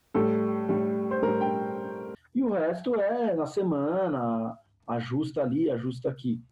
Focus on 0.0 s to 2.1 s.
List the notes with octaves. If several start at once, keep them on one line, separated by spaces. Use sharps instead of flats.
A2 G3 A4
A2 G3
C5
A2 A#4
G3
G5